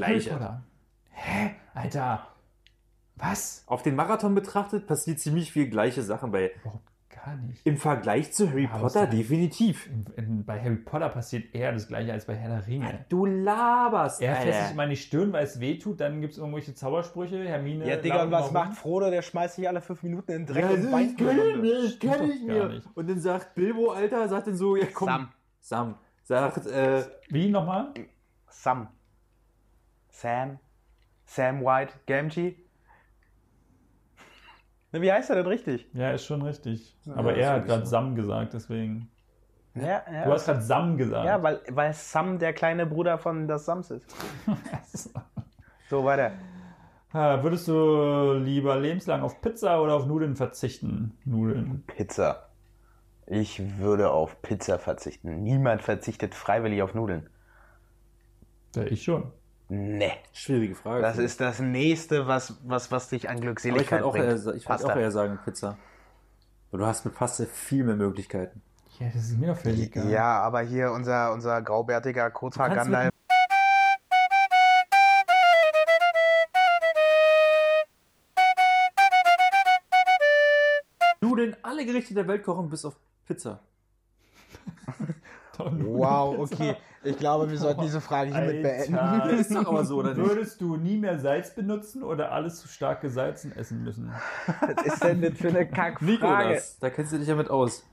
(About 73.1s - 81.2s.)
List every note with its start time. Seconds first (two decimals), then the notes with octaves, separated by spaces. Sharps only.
73.30 F#5
73.50 G5
74.11 F#5
74.31 G5
74.51 F#5
74.92 G5
75.28 F5
75.33 F#5
75.43 F5
75.53 E5
75.63 D#5
75.73 D#5
75.87 E5
76.00 F5
76.14 E5
76.55 F#5
76.67 F5
76.81 E5
76.95 D#5
78.37 F#5
78.57 F#5
78.98 G5
79.11 F#5
79.25 F5
79.39 F#5
79.52 G5
79.66 F#5
79.92 F#5
80.06 F#5
80.20 D5
81.01 F5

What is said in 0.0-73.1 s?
Gleiche. Hä? Alter. Was? Auf den Marathon betrachtet passiert ziemlich viel gleiche Sachen bei. Gar nicht. Im Vergleich zu Harry Aber Potter denn? definitiv. In, in, bei Harry Potter passiert eher das gleiche als bei Herr der Ringe. Du laberst, Er fässt sich Alter. mal in die Stirn, weil es weh tut, dann gibt es irgendwelche Zaubersprüche, Hermine. Ja, Digga, und was rum. macht Frodo? Der schmeißt sich alle fünf Minuten in den Dreck Ja, und weint ich nicht, ich gar mehr. nicht. Und dann sagt Bilbo, Alter, sagt dann so, ja komm. Sam. Sam. Sagt, äh, Wie nochmal? Sam. Sam. Sam White. Gamgee. Na, wie heißt er denn richtig? Ja, ist schon richtig. Aber ist er hat gerade so. Sam gesagt, deswegen. Ja, ja. Du hast gerade Sam gesagt. ja weil, weil Sam der kleine Bruder von das Sams ist. So, weiter. Würdest du lieber lebenslang auf Pizza oder auf Nudeln verzichten? Nudeln. Pizza. Ich würde auf Pizza verzichten. Niemand verzichtet freiwillig auf Nudeln. Ja, ich schon. Nee. schwierige Frage. Das ist das nächste, was, was, was dich an Aber ich Glückseligkeit würde auch, bringt. eher, ich würd auch eher sagen Pizza. Weil Du hast mit Pasta viel mehr Möglichkeiten. Ja, das ist mir doch völlig egal. Ja, aber hier unser, unser graubärtiger Du kannst mit.